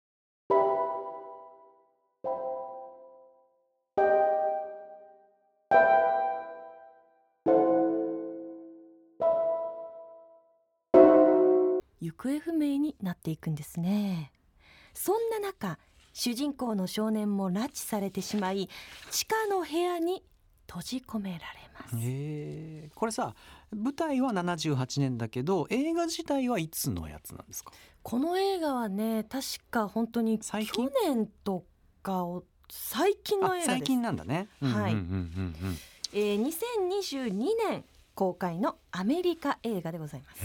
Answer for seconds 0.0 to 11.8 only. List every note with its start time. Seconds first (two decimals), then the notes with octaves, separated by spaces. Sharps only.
0.50 G4 B4 E5 B5
2.24 C5 E5 G5 B5
3.97 G4 D#5 G5
5.71 B4 E5 G5
7.46 E4 A4 C5 F#5
9.20 B4 E5 B5
10.94 D#4 F#4 C5 E5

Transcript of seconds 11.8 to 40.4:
行方不明になっていくんですね。そんな中主人公の少年も拉致されてしまい地下の部屋に閉じ込められます。へえ。これさ 舞台は78年だけど映画自体はいつのやつなんですか？この映画はね確か本当に去年とかを最近の映画です。あ最近なんだね。はい。うんうんうんうん えー2022年公開のアメリカ映画でございます。